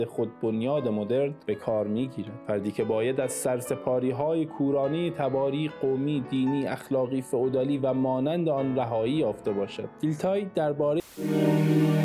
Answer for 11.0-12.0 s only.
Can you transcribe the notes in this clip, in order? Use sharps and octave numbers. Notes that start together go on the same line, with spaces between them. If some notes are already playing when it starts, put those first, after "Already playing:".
D#3 G3 D4 D#4 F#4 A#4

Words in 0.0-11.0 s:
خود بنیاد مدرن به کار می‌گیرد. فردی که باید از سرسپاری های کورانه تباری قومی دینی اخلاقی فئودالی و مانند آن رهایی یافته باشد. دیلتای درباره